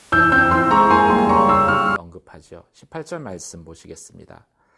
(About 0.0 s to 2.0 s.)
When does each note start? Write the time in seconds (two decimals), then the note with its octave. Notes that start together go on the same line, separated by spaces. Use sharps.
0.12 E3 E6 G6
0.32 C4 E6 G6
0.51 E3 C6 E6
0.71 G#3 A#5 C#6
0.90 A#3 G#5 C6
1.10 G3 G#5 C6
1.29 C#3 A#5 C#6
1.49 C#3 C6 E6
1.68 G3 C#6 F6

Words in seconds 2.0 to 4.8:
언급하죠. 18절 말씀 보시겠습니다.